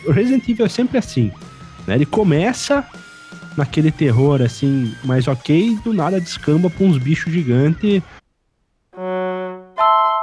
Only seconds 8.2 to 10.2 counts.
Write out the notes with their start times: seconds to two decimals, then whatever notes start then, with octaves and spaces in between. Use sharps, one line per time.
8.97 F#3
9.78 E5 A5 C6 E6